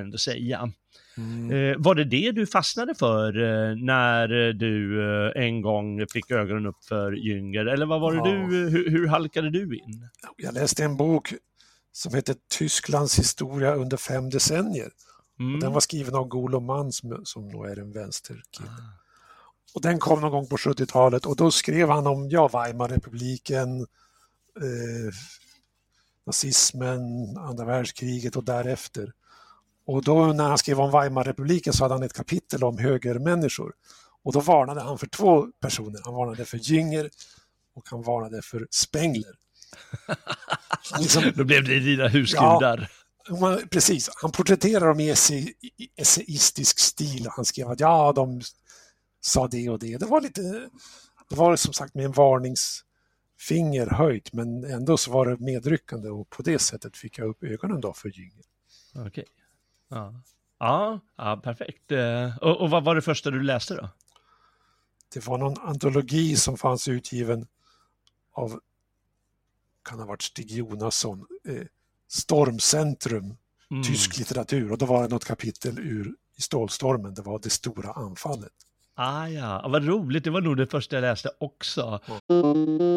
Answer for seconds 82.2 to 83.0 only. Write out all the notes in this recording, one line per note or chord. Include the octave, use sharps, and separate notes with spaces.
F3
D3
D#3
D#3
F3